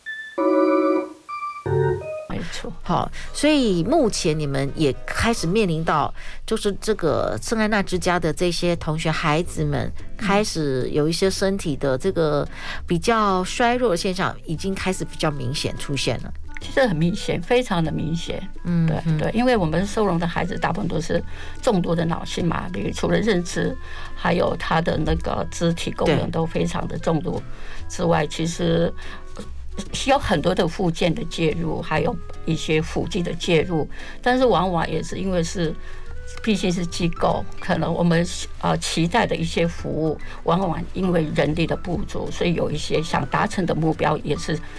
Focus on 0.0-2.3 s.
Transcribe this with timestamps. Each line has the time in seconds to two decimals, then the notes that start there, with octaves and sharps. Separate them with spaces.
0.06 A6
0.38 D#4 E4 F#4 C#5 B5 D6
1.29 D6
1.66 G2 C#3 F#4 G4 A4 A#5
2.01 D#5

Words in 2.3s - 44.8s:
没错。好，所以目前你们也开始面临到，就是这个圣安娜之家的这些同学孩子们，开始有一些身体的这个比较衰弱的现象，已经开始比较明显出现了。其实很明显，非常的明显。嗯，对对，因为我们收容的孩子大部分都是重度的脑性麻痹，除了认知，还有他的那个肢体功能都非常的重度之外，其实需要很多的附件的介入，还有一些辅剂的介入，但是往往也是因为是。毕竟是机构，可能我们呃期待的一些服务，往往因为人力的不足，所以有一些想达成的目标也是